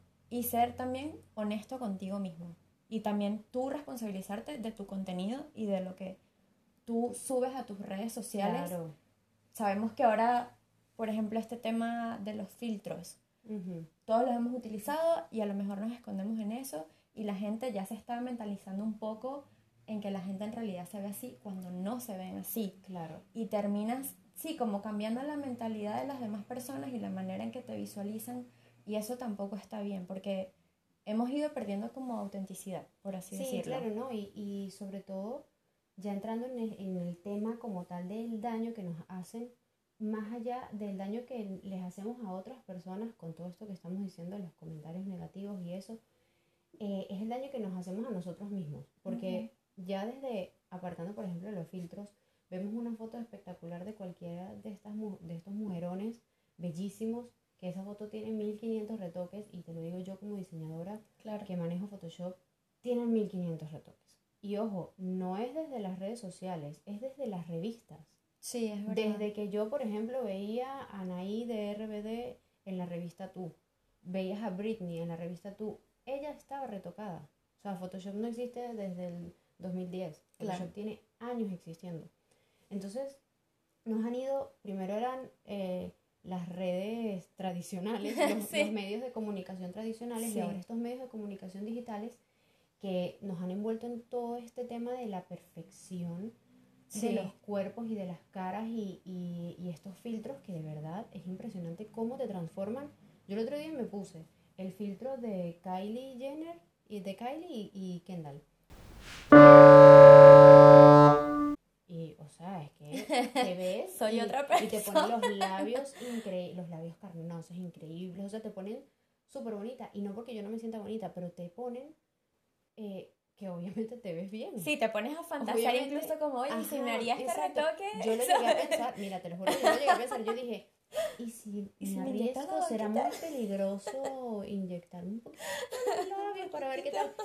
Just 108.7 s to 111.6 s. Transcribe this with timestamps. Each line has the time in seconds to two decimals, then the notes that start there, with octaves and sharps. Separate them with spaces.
109.32 D3 D4 C#5